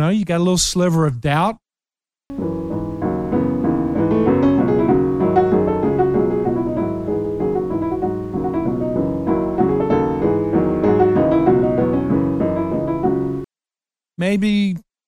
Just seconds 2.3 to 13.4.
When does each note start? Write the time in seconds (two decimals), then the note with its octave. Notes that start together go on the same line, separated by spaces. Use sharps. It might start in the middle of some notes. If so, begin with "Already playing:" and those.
Already playing: C#4
2.38 F#2 E3
2.70 G#2 E3
3.02 D#2 C#3 F#3
3.32 F#2 C#3 E3 B3
3.63 D#2 C#3 E3
3.95 G#2 E3
4.11 A3
4.26 F#2 C#3 F#3 B3
4.43 C#4
4.57 C#2 B2 F#3
4.68 G#4
4.79 E4
4.88 D#2 C#3 F#3 F#4
5.20 G#2 D#3 F#3 E4
5.36 F#4
5.52 F#2 D#3 F#3 G#4
5.67 A4
5.83 C#2 C#3 F#3 G#4
5.99 F#4
6.14 C#2 B2 F#3 G#4
6.30 G#4
6.45 C#2 B2 F#3 F#4
6.56 E4
6.67 D#4
6.76 G#2 D#3 F#3 E4
7.07 G#2 E3 G#4
7.24 G#4
7.40 D#2 C#3 F#3 G#4
7.55 F#4
7.70 G#2 E3 E4
7.82 E4
7.91 F#4
8.02 G#2 F#3 F#4
8.33 D#2 C#3 F#3
8.44 F#4
8.54 E4
8.65 C#2 B2 F#3
8.80 D#4
8.95 F#2 C#3 E3
9.27 D#2 D#3 F#3 E4
9.58 E2 C#3 F#3 F#4
9.69 G#4
9.80 A4
9.90 D#2 C#3 F#3 A4
10.21 G#2 E3 G#4
10.53 E2 D#3 F#3
10.83 G#2 F#3 G#4
10.99 F#4
11.15 D#2 C#3 E3 D#4
11.31 E4
11.46 C#2 B2 F#3 F#4
11.62 D#4
11.78 E2 B2 F#3 B3
11.93 C#4
12.09 F#2 C#3 E3
12.40 F#2 E3 D#4
12.56 E4
12.71 C#2 C#3 E3 D#4
12.87 E4
13.03 C#2 C#3 F#3 F#4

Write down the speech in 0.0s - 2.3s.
know, you got a little sliver of doubt.